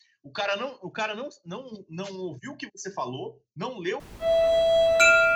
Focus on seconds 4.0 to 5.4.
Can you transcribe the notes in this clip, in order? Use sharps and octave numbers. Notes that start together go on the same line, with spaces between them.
E5
F6 D7 E7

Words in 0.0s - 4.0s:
O cara, não, o cara não, não, não ouviu o que você falou, não leu